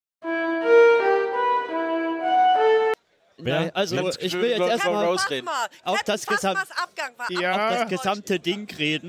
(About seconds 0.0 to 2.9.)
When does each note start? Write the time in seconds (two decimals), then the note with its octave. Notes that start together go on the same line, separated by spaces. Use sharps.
0.24 E4
0.63 A#4
1.03 G4
1.35 B4
1.71 E4
2.22 F#5
2.59 A4